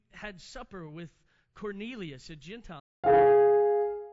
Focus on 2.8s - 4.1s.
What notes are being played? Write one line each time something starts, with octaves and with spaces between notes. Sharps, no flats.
G#4 F5